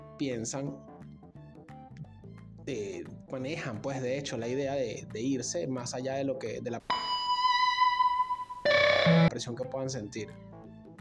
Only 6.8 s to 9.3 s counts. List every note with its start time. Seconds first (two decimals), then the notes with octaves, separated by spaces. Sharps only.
6.90 B5
8.66 C#5 D5
9.06 E3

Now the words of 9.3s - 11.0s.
presión que puedan sentir.